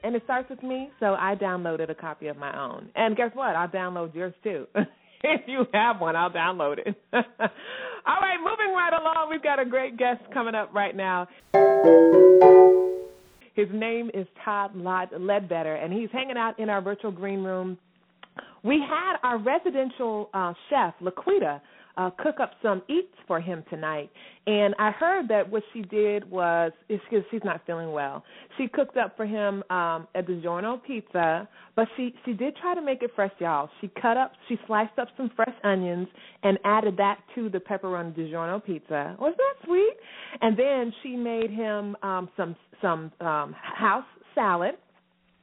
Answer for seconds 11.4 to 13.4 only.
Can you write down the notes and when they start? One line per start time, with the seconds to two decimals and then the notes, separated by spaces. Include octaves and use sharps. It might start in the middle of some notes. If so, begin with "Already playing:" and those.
11.54 G4 D5 E5 G5
11.84 E4 B4 D5
12.12 F#4 C#5
12.41 F#4 A4 C#5 F#5 A5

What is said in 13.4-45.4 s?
His name is Todd Ledbetter, and he's hanging out in our virtual green room. We had our residential uh, chef, Laquita, uh, cook up some eats for him tonight. And I heard that what she did was, because she's not feeling well, she cooked up for him um, a DiGiorno pizza, but she, she did try to make it fresh, y'all. She cut up, she sliced up some fresh onions and added that to the pepperoni DiGiorno pizza. Wasn't that sweet? And then she made him um, some, some um, house salad